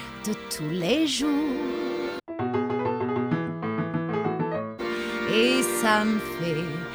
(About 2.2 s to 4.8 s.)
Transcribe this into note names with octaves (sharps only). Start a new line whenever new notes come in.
E4
B2 F#4
B2 G#4
B2 G#4
B4
B2 A4
B2
G#4
B2
E3
E3
A2
E3
E3
A2 G#4
E3 F#4
E3 A4
D#5
A2 C#5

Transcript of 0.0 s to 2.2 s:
de tous les jours,